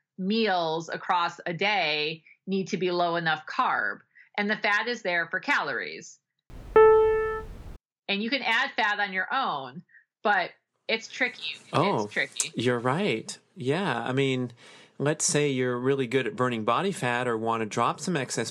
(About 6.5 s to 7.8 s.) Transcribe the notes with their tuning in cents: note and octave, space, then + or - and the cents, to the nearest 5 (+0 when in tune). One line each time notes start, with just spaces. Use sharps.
A4 -10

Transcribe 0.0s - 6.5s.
meals across a day need to be low enough carb. And the fat is there for calories.